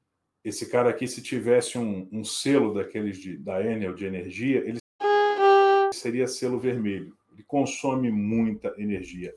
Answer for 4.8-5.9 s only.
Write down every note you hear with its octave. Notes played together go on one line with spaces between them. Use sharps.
G#4
G4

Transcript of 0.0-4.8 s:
esse cara aqui, se tivesse um, um selo daqueles de, da Enel de energia, ele